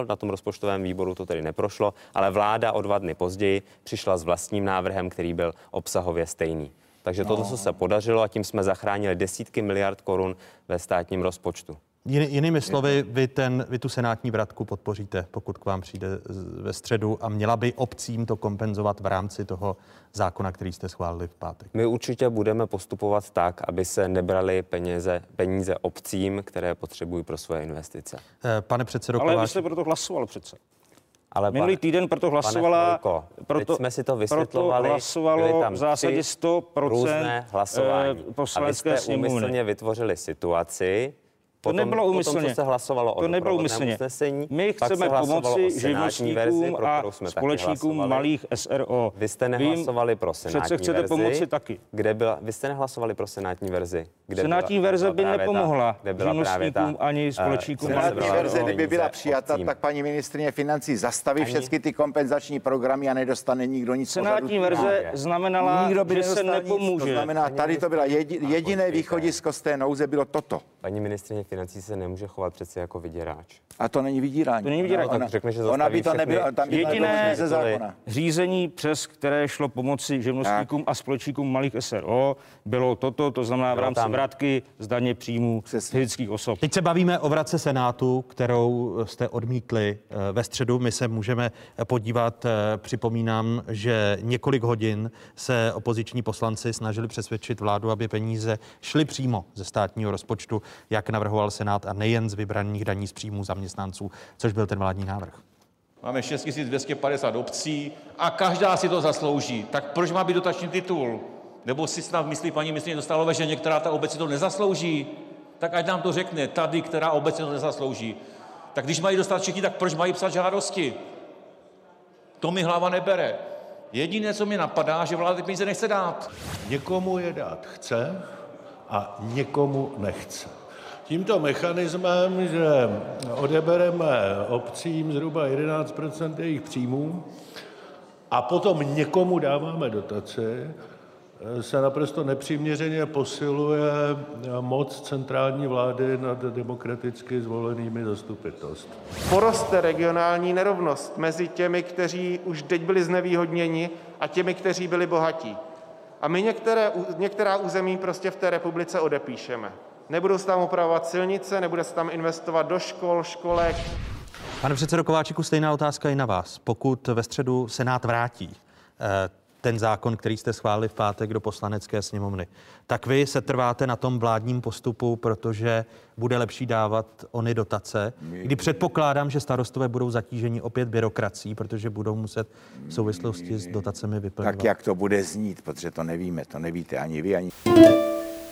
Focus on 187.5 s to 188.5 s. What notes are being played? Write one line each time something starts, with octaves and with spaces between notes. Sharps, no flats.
F4
E4
D5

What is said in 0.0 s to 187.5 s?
na tom rozpočtovém výboru to tedy neprošlo, ale vláda o dva dny později přišla s vlastním návrhem, který byl obsahově stejný. Takže no. toto, co se podařilo a tím jsme zachránili desítky miliard korun ve státním rozpočtu. Jinými slovy, vy, ten, vy tu senátní vratku podpoříte, pokud k vám přijde ve středu a měla by obcím to kompenzovat v rámci toho zákona, který jste schválili v pátek. My určitě budeme postupovat tak, aby se nebrali peníze, peníze obcím, které potřebují pro svoje investice. Eh, pane předsedo Ale Kováč... vy jste proto hlasoval přece. Ale Minulý týden proto hlasovala, Chvilko, proto, jsme si to vysvětlovali, proto hlasovalo tam v zásadě 100% různé hlasování. poslanecké a vy jste sněmovny. úmyslně vytvořili situaci, To nebylo úmyslně. Potom, co se hlasovalo o to nebylo úmyslně. usnesení, My chceme pomoci verzi, živnostníkům pro a kterou jsme taky společníkům malých SRO. Vy jste nehlasovali pro senátní Přece chcete verzi, pomoci taky. Kde byla, vy jste nehlasovali pro senátní verzi. Kde Senátní byla, verze by nepomohla ta, kde byla právě ta, živnostníkům ani eh, společníkům Senátní verze, kdyby byla přijata, obcím. tak paní ministrině financí zastaví Ani- všechny ty kompenzační programy a nedostane nikdo nic. Senátní verze znamenala, Nikdo by že se nepomůže. To znamená, tady to byla jedi, jediné východisko z té nouze, bylo toto. Paní ministrině financí se nemůže chovat přece jako vyděráč. A to není vydírání. To není vydírání. Ona, Tak řekne, že ona by to zastaví nebyla, tam by Jediné- ze zákona. Řízení, přes které šlo pomoci živnostníkům a společníkům malých SRO, bylo toto, to znamená v rámci tam- vratky z daně příjmů fyzických osob. Teď se bavíme o vrace Senátu, kterou jste odmítli eh, ve středu. My se můžeme podívat. eh, Připomínám, že několik hodin se opoziční poslanci snažili přesvědčit vládu, aby peníze šly přímo ze státního rozpočtu, jak navrhoval Senát, a nejen z vybraných daní z příjmů zaměstnanců, což byl ten vládní návrh. Máme 6250 obcí a každá si to zaslouží. Tak proč má být dotační titul? Nebo si snad myslí paní ministrině Dostálové, že některá ta obec si to nezaslouží? Tak ať nám to řekne, tady, která obec si to nezaslouží. Tak když mají dostat všichni, tak proč mají psat žádosti? To mi hlava nebere. Jediné, co mi napadá, že vláda ty peníze nechce dát. Někomu je dát chce a někomu nechce. Tímto mechanismem, že odebereme obcím zhruba 11% jejich příjmů a potom někomu dáváme dotaci, se naprosto nepřiměřeně posiluje moc centrální vlády nad demokraticky zvolenými zastupitelstvy. poroste regionální nerovnost mezi těmi, kteří už teď byli znevýhodněni a těmi, kteří byli bohatí. A my některé, některá území prostě v té republice odepíšeme. Nebudou se tam opravovat silnice, nebude se tam investovat do škol, školek, Pane předsedo Kováčiku, stejná otázka i na vás. Pokud ve středu Senát vrátí eh, ten zákon, který jste schválili v pátek do poslanecké sněmovny, tak vy se trváte na tom vládním postupu, protože bude lepší dávat ony dotace, kdy předpokládám, že starostové budou zatíženi opět byrokrací, protože budou muset v souvislosti s dotacemi vyplňovat. Tak jak to bude znít, protože to nevíme, to nevíte ani vy, ani